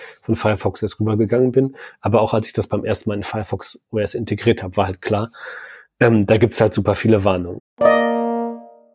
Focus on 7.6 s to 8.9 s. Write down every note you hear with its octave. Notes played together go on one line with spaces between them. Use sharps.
A#3 D5 D#5